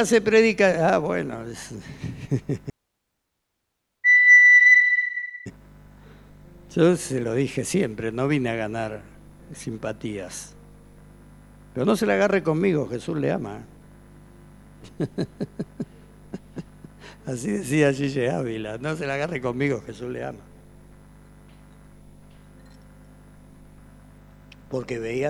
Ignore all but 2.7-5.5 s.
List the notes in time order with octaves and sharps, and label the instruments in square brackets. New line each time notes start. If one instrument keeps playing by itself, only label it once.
[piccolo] B6